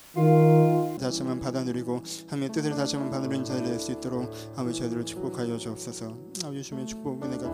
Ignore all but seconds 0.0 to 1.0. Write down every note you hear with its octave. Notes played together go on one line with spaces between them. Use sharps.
D#3 F4